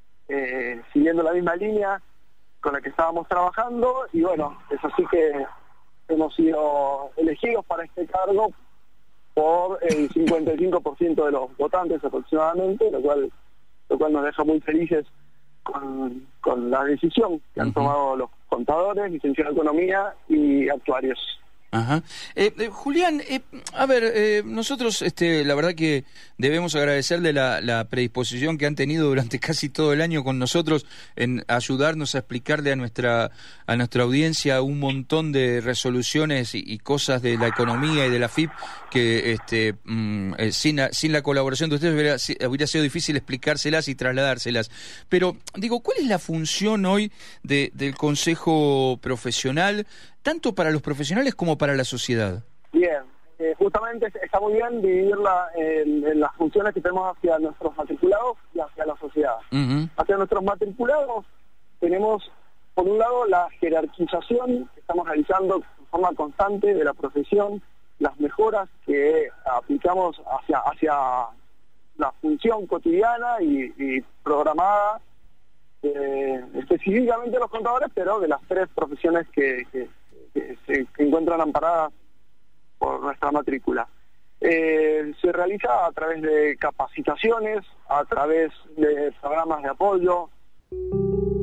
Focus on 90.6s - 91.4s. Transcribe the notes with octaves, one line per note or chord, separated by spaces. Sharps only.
C2 F#4
C3 E3 G3 G4
C2 G#4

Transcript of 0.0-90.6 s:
eh, siguiendo la misma línea con la que estábamos trabajando y bueno, es así que hemos sido elegidos para este cargo por el 55% de los votantes aproximadamente, lo cual lo cual nos deja muy felices con, con la decisión que han tomado los contadores, licenciados de Economía y actuarios. Ajá. Eh, eh, Julián, eh, a ver, eh, nosotros, este, la verdad que debemos agradecerle la, predisposición que han tenido durante casi todo el año con nosotros en ayudarnos a explicarle a nuestra a nuestra audiencia un montón de resoluciones y, cosas de la economía y de la FIP que, este, mm, eh, sin, sin la colaboración de ustedes hubiera, sido difícil explicárselas y trasladárselas. Pero digo, ¿cuál es la función hoy de, del Consejo Profesional? Tanto para los profesionales como para la sociedad. Bien, eh, justamente está muy bien dividirla en, en, las funciones que tenemos hacia nuestros matriculados y hacia la sociedad. Uh -huh. Hacia nuestros matriculados tenemos, por un lado, la jerarquización que estamos realizando de forma constante de la profesión, las mejoras que aplicamos hacia, hacia la función cotidiana y, y programada eh, específicamente los contadores, pero de las tres profesiones que, que se encuentran amparadas por nuestra matrícula. Eh, se realiza a través de capacitaciones, a través de programas de apoyo,